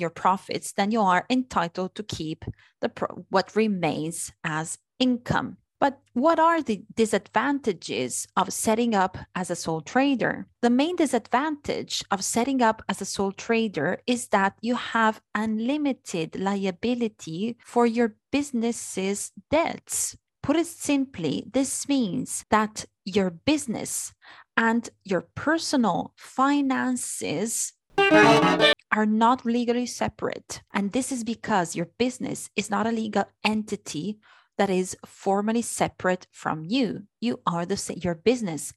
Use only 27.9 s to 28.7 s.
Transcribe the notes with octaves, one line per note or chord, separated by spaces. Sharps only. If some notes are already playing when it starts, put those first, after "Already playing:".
G4
G#3 D#4
C#3 A3
F2
A3 D5